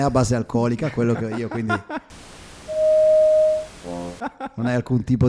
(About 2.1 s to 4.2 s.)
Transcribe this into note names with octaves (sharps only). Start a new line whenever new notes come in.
D#5
F2